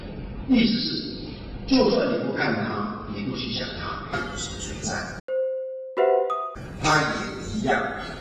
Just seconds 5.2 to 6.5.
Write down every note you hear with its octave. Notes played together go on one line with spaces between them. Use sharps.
C5
F#4 G4 B4 C5 E5 F#5
D#6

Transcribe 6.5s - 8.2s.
它也一样